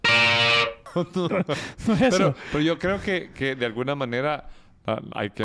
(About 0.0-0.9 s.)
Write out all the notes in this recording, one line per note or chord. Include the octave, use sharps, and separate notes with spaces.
A#4 D5